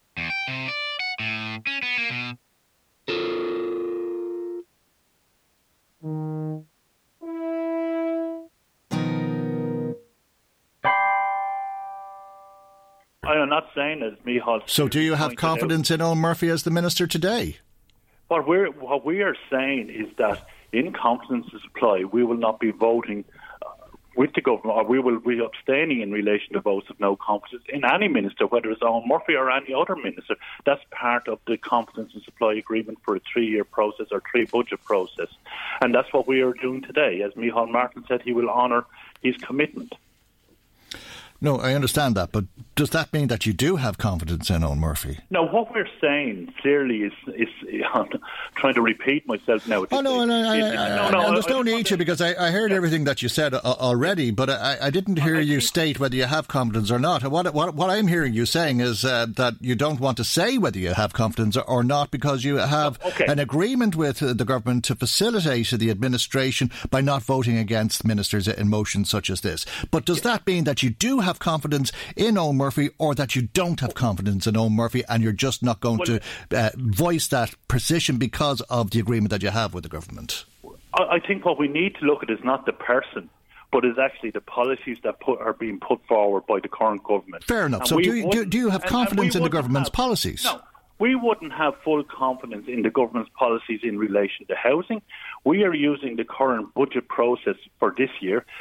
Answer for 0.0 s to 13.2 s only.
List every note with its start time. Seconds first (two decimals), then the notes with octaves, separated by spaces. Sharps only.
0.18 E2
0.30 G5
0.48 C3
0.68 D5
1.00 F#5
1.20 A2
1.67 C#4
1.82 B3
1.98 A#3
2.11 B2
3.08 F4 A4 A#4
6.04 D#3
7.24 E4
8.91 B2 D#3 F3 B3 D#4 A#4
10.85 D5 G5 B5 C6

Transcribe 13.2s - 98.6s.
No, I'm not saying that, Micheál. So, do you have confidence in Eoghan Murphy as the minister today? What, we're, what we are saying is that in confidence supply, we will not be voting with the government, or we will be abstaining in relation to votes of no confidence in any minister, whether it's Eoghan Murphy or any other minister. That's part of the confidence and supply agreement for a three-year process or three-budget process, and that's what we are doing today. As Micheál Martin said, he will honour his commitment. No, I understand that, but does that mean that you do have confidence in Eoghan Murphy? No, what we're saying clearly is, is I'm trying to repeat myself now. Oh, no, no, I, no, no, there's no need to because I, I heard everything that you said uh, already, but I, I didn't hear you state whether you have confidence or not. What, what, what I'm hearing you saying is uh, that you don't want to say whether you have confidence or not because you have okay. an agreement with the government to facilitate the administration by not voting against ministers in motions such as this. But does that mean that you do have confidence in Eoghan Murphy or that you don't have confidence in Eoghan Murphy and you're just not going well, to uh, voice that position because of the agreement that you have with the government? I think what we need to look at is not the person but is actually the policies that put, are being put forward by the current government. Fair enough. And so, do you, do, do you have confidence in the government's have, policies? No, we wouldn't have full confidence in the government's policies in relation to housing. We are using the current budget process for this year